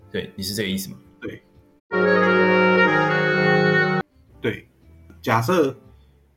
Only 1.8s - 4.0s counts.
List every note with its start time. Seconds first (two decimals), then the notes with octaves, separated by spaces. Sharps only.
1.92 G#2 F#3 F#4 A#4
2.03 G#4 C#5
2.15 A#4 D#5
2.21 G#4
2.27 F#4 A#4
2.39 G#2 F#3
2.77 A#4
2.85 G#2 D#3 F#3 D#4 G#4
3.09 F#4
3.32 G#2 D#3 F#3
3.78 D#3 F#3